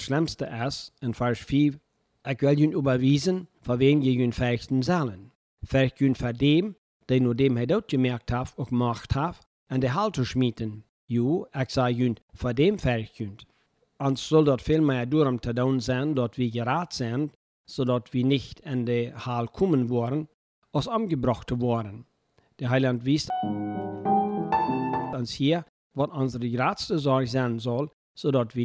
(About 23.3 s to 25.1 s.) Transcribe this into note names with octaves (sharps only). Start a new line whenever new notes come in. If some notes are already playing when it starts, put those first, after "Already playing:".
Already playing: F#5
G#2
G3
G#3 G5
E3
A5
C3
A5